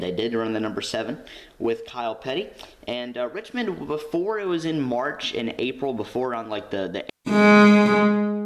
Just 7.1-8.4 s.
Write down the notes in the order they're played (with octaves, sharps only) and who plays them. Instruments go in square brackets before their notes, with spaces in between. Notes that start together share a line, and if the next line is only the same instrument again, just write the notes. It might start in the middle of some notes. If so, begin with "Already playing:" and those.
[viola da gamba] G#3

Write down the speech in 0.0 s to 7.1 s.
They did run the number seven with Kyle Petty. And uh, Richmond, before it was in March and April, before on like the, the